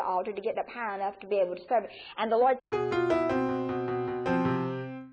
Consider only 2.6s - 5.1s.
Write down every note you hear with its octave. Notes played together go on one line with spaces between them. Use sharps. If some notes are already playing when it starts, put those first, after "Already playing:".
B2 G#4
B2 F4
B2 E4
B2 C4
B2
B2
B2
B2
F3 C4
C3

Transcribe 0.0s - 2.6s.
altar to get up high enough to be able to serve it. And the Lord